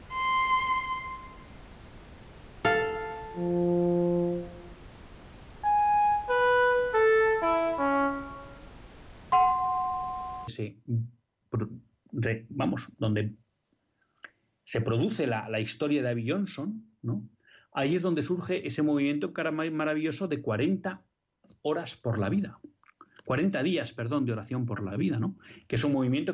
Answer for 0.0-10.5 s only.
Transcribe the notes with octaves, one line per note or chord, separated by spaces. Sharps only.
C6
A4 F5
F3
G#5
B4
A4
E4
C#4
F#5 C6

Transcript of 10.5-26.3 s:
se, vamos, donde se produce la, la historia de Abby Johnson, ¿no? Ahí es donde surge ese movimiento maravilloso de 40 horas por la vida. 40 días, perdón, de oración por la vida, ¿no? Que es un movimiento